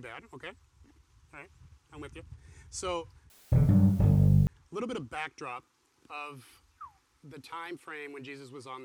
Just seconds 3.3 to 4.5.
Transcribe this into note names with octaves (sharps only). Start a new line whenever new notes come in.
E1 D3
G2 F#3
D1 G1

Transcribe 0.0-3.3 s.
bad. Okay. All right. I'm with you. So,